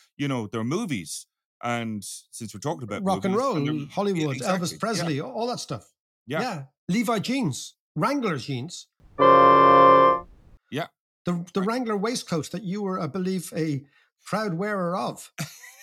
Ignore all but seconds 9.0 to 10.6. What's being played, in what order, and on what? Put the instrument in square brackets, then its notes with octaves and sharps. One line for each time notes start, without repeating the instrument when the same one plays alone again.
[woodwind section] F#2 C#3 F3 C5 D5 C6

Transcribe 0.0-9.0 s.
you know their movies. And since we're talking about Rock and roll, they're- Hollywood, Yeah, exactly. Elvis Presley, all that stuff. Yeah. Yeah. Levi jeans, Wrangler jeans.